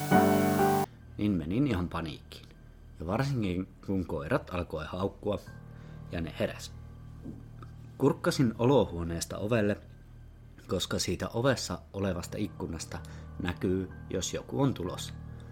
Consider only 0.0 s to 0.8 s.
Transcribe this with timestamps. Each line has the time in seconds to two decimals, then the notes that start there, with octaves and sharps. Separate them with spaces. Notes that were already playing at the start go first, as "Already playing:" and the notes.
Already playing: G1 D3 F#5
0.11 G1 G2 D3 A3 F#5
0.59 G4